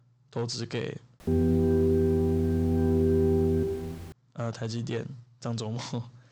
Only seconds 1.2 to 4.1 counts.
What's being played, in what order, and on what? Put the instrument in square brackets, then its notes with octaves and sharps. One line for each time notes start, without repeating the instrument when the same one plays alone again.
[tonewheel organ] F2 E3 B3 G4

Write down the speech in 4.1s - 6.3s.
呃，台积电、张忠谋，